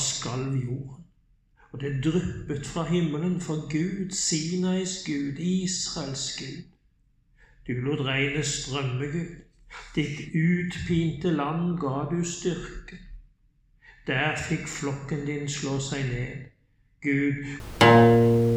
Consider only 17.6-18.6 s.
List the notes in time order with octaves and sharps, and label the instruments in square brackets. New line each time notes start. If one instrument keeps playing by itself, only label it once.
[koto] A#2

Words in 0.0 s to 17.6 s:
skalv jorden og det dryppet fra himmelen for Gud, Sinais Gud, Israels Gud. Du lot regnet strømme, Gud. Ditt utpinte land ga du styrke. Der fikk flokken din slå seg ned. Gud,